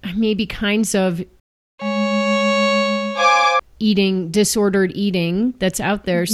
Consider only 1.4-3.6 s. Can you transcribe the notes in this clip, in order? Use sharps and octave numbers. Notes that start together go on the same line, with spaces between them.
G#3 C#5
C5 F5 G#5 D6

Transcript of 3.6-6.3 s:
eating, disordered eating that's out there mm-hmm.